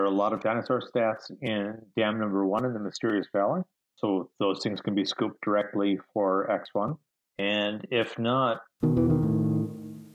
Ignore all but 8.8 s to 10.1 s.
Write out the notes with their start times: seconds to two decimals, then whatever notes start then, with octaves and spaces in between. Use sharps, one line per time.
8.83 B2 D#3
8.96 E2 E3
9.10 D#3
9.23 A2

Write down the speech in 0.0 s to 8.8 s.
are a lot of dinosaur stats in Dam Number One in the Mysterious Valley. So those things can be scooped directly for X1. And if not,